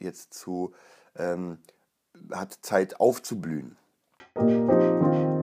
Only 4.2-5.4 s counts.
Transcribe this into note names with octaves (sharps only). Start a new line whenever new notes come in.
A#2 A#3 G4 A#4 D#5
F3 C4 D#4 G4 C5
D#3 C4 F4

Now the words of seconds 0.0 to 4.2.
jetzt zu, ähm, hat Zeit aufzublühen.